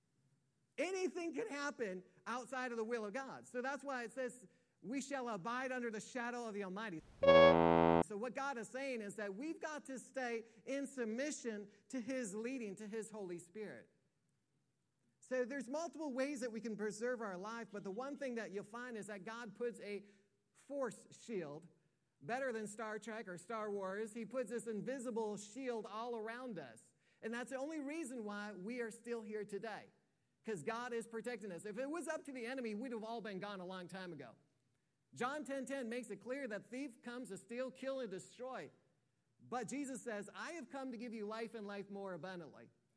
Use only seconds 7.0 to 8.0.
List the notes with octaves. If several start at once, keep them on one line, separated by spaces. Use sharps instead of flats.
E2 C#5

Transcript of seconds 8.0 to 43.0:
So, what God is saying is that we've got to stay in submission to His leading, to His Holy Spirit. So, there's multiple ways that we can preserve our life, but the one thing that you'll find is that God puts a force shield, better than Star Trek or Star Wars. He puts this invisible shield all around us. And that's the only reason why we are still here today, because God is protecting us. If it was up to the enemy, we'd have all been gone a long time ago. John 10:10 10, 10 makes it clear that thief comes to steal, kill, and destroy. But Jesus says, I have come to give you life and life more abundantly.